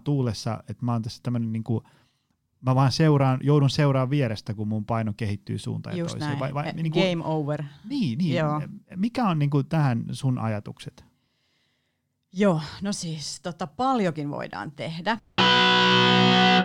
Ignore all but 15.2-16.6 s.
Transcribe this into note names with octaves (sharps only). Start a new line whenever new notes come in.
F#3 B4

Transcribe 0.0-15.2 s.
tuulessa, että mä oon tässä tämmöinen niinku, mä vaan seuraan, joudun seuraamaan vierestä, kun mun paino kehittyy suuntaan Just ja toiseen. Vai, vai, niin kuin, Game over. Niin, niin. Joo. Mikä on niin kuin tähän sun ajatukset? Joo, no siis tota, paljonkin voidaan tehdä.